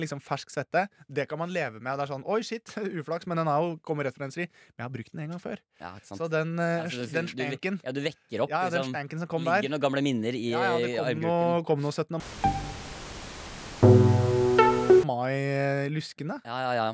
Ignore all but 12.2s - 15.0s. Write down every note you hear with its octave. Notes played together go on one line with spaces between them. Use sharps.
G1 G5
G#2 B2
A4
F#4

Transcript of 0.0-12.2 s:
er liksom fersk svette. Det kan man leve med. Det er sånn, oi shit, uflaks, men den er jo kommer fra. Men jeg har brukt den en gang før. Ja? Så den, eh, Altså, du- den stanken Ja, du vekker opp Ja, den liksom, stanken som kom der. Ligger noen gamle minner i Ja, ja, det kom noe, kom noe 17.